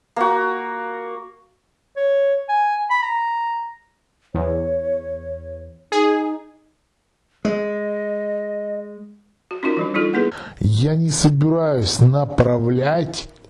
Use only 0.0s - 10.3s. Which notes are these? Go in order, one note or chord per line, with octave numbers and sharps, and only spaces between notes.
A#3 F#4
C#5
G#5
B5
A#5
E2 C#5
D#4 G#4
G#3 D#5
F#4
C#4 D#4 F4 F#4 A#4
E3 G3 D4
G3 D#4 F4 A4
A#3 B3 E4 G#4 B4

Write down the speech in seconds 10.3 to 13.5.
я не собираюсь направлять